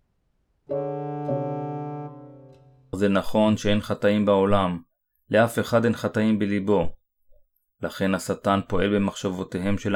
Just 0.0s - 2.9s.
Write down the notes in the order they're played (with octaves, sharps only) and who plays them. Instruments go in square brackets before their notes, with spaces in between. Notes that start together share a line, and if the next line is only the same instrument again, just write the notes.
[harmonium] D3 [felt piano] G#4 C#5
[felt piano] C3 C#5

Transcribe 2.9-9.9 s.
זה נכון שאין חטאים בעולם, לאף אחד אין חטאים בליבו. לכן השטן פועל במחשבותיהם של